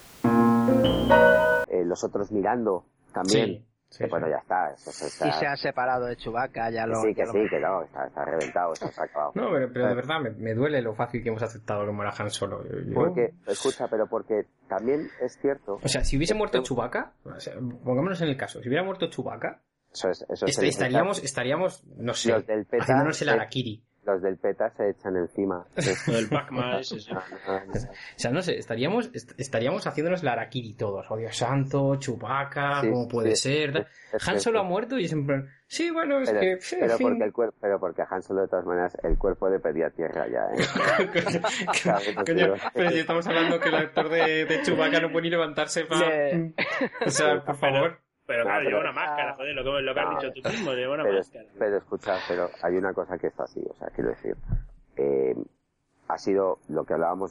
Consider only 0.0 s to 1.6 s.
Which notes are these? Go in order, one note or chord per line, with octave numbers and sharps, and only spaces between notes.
A#2
C4
A#1 F#7 G7
B4 C#5 D#5 A#5 F#6
F#6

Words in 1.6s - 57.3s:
eh, los otros mirando también, Sí, sí, que, bueno, ya está, eso, eso está, Y se ha separado de Chewbacca, ya lo... sí, que lo- sí, que no, está, está reventado, eso se ha acabado. No, pero, pero de verdad me, me duele lo fácil que hemos aceptado que muera Han Solo. Yo- yo- Porque, escucha, pero porque también es cierto, O sea, si hubiese muerto Chewbacca, o sea, pongámonos en el caso, si hubiera muerto Chewbacca, eso es, eso es est- el- estaríamos, estaríamos, no sé, del PETA, haciéndonos el eh, Arakiri. Los del PETA se echan encima. Del Pac-Man, sí. O sea, no sé, estaríamos, est- estaríamos haciéndonos la Arakiri todos. Oh, Dios santo, Chewbacca, Sí, ¿cómo puede sí, ser? Han Solo ha muerto y es en plan, sí, bueno, es Pero, que, pero fin. porque el cuerpo, pero porque a Han Solo de todas maneras el cuerpo le pedía tierra ya, ¿eh? Coño, coño, pero si estamos hablando que el actor de, de Chewbacca no puede ni levantarse para... O sea, por favor. Pero claro, lleva una máscara, joder, lo que, lo que has No, dicho tú mismo, lleva una pero, máscara. pero escucha, pero hay una cosa que está así, o sea, quiero decir, eh, ha sido lo que hablábamos